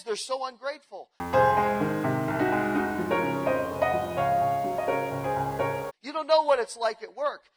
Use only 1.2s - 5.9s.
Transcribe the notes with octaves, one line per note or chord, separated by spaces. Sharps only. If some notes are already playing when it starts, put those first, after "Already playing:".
Already playing: F2
C2 G#4 C5
G#3
D#3
C3
C2
D#4 F#4
G#3
F1 D#4 F#4
F3
A#4 C#5
C#3
F2 C5 D#5
F1
D#5 F#5
F3
C#2 C#5 F5
C#2
F#3
D#5
C#3 A#4 C#5
C#2
G#4 C5
C#2
C#2 A#4 C#5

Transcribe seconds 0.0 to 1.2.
They're so ungrateful.